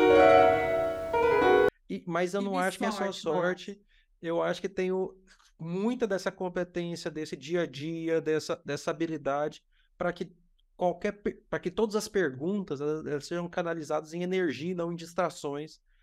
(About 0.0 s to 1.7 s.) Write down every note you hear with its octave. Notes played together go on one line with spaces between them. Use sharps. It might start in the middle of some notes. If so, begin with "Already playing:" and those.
Already playing: D#4 F#4 A#4
C#5
F#5
E5
F#5
E5
A#4
B4
G#4
F#4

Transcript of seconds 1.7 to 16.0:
e, mas eu não acho sorte, que é só sorte. Eu acho que tem o, muita dessa competência, desse dia a dia, dessa, dessa habilidade, para que qualquer para que todas as perguntas elas, sejam canalizadas em energia e não em distrações.